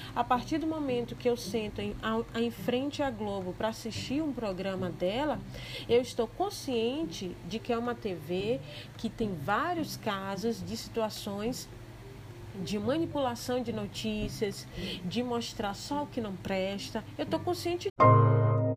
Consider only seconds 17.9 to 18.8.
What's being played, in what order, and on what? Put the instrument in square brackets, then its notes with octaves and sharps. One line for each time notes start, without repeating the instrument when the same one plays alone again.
[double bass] A2 C#3 [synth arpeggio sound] C4 A#4 D#5 [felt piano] C6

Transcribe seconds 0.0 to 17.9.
A partir do momento que eu sento em, a, em frente à Globo para assistir um programa dela, eu estou consciente de que é uma TV que tem vários casos de situações de manipulação de notícias, de mostrar só o que não presta. Eu estou consciente